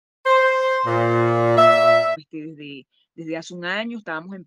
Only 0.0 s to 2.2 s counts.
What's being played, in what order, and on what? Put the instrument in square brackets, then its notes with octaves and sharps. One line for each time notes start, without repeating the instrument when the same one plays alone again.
[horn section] C5
A#2
E5